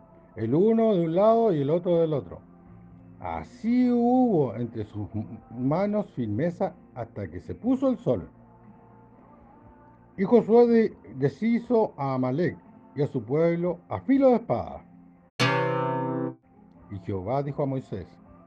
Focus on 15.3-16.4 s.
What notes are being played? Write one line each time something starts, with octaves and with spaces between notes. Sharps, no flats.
C3 E3 C#4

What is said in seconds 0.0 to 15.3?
el uno de un lado y el otro del otro. Así hubo entre sus manos firmeza hasta que se puso el sol. Y Josué deshizo a Amalek y a su pueblo a filo de espada.